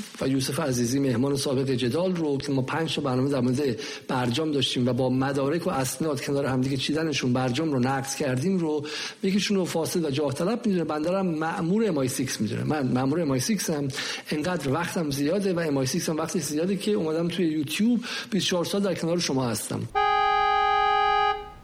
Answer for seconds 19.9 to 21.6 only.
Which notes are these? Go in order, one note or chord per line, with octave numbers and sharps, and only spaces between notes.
G#4 G5